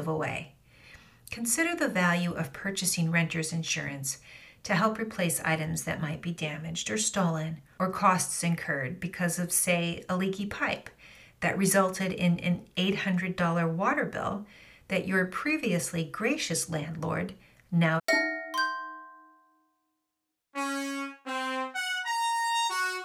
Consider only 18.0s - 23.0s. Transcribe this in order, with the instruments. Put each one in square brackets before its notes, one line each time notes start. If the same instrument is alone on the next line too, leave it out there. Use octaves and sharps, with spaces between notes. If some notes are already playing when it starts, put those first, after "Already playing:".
[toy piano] D#4 E5 [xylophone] F#5 F6 A#6
[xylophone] C6 G6
[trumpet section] C#4
C4
F#5
A#5
F#4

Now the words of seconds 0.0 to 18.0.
of Away, consider the value of purchasing renter's insurance to help replace items that might be damaged or stolen or costs incurred because of, say, a leaky pipe that resulted in an $800 water bill that your previously gracious landlord now